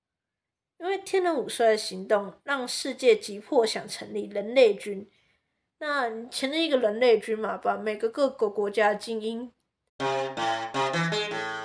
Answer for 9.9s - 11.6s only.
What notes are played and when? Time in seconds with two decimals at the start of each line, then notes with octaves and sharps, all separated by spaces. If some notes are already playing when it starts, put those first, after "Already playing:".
10.00 C3
10.37 A2
10.74 C3
10.93 E3
11.12 G#3
11.31 A2